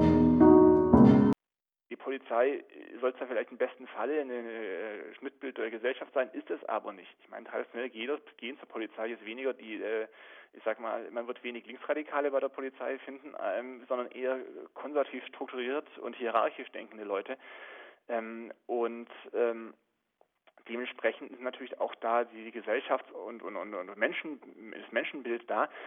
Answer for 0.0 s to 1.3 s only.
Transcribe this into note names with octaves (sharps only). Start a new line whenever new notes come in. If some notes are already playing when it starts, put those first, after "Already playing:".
Already playing: E2 B2 A#3 D#4
D#4 F#4
C#2 B2 A#3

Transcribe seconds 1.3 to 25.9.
die Polizei soll zwar vielleicht im besten Falle ein äh, Schnittbild der Gesellschaft sein, ist es aber nicht. Ich meine, traditionell jeder gehen zur Polizei ist weniger die, äh, ich sag mal, man wird wenig Linksradikale bei der Polizei finden, ähm, sondern eher konservativ strukturiert und hierarchisch denkende Leute. Ähm, und ähm, dementsprechend ist natürlich auch da die Gesellschaft und, und, und, und Menschen, das Menschenbild da.